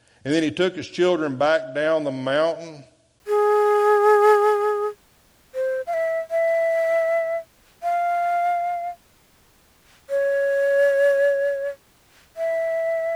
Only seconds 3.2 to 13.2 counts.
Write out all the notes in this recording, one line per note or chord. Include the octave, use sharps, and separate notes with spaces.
G#4
C5
F5
E5
E5
F5
C#5
E5